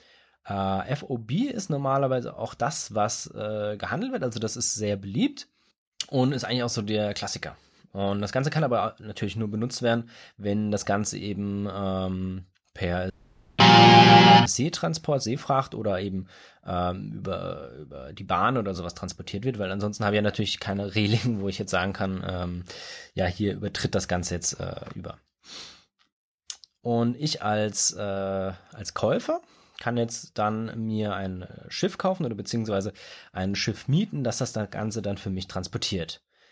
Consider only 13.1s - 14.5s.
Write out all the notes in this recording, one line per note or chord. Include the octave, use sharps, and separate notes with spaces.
A#2 F3 G3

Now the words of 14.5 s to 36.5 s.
Seetransport, Seefracht oder eben ähm, über, über die Bahn oder sowas transportiert wird, weil ansonsten habe ich ja natürlich keine Reling, wo ich jetzt sagen kann, ähm, ja, hier übertritt das Ganze jetzt äh, über. Und ich als, äh, als Käufer kann jetzt dann mir ein Schiff kaufen oder beziehungsweise ein Schiff mieten, dass das Ganze dann für mich transportiert.